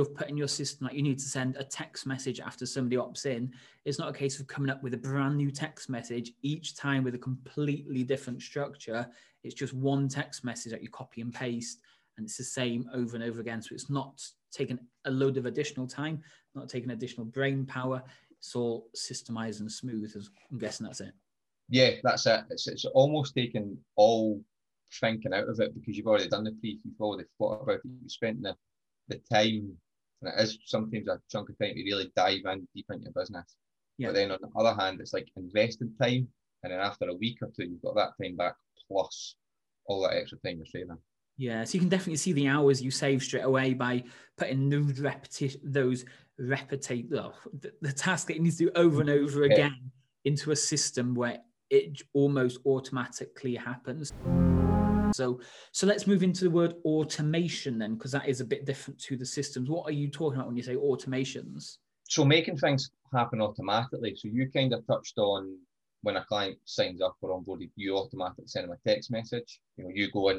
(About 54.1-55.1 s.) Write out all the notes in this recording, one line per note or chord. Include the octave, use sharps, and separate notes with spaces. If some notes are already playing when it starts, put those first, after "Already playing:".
F1 F2 C3 F3
G#3